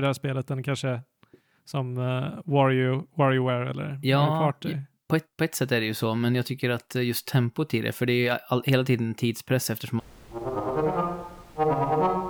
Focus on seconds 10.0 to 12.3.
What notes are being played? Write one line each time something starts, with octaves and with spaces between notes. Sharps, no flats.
A#2
C3
G#2
C3
D#3
F#3
F3
D#3
C#3
C#3
D#3
F#3